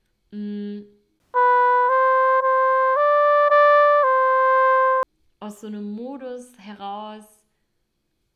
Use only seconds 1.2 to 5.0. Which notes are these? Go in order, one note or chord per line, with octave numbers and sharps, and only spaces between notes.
B4
C5
C5
D5
D5
C5